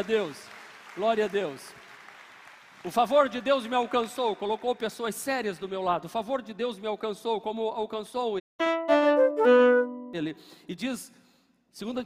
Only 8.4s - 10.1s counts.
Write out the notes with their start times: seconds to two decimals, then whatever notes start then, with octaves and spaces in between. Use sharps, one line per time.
8.60 E4
8.88 D4 E5
9.03 D5
9.16 C5
9.37 A4
9.45 B3 B4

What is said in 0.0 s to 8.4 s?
a Deus, glória a Deus. O favor de Deus me alcançou, colocou pessoas sérias do meu lado. O favor de Deus me alcançou, como alcançou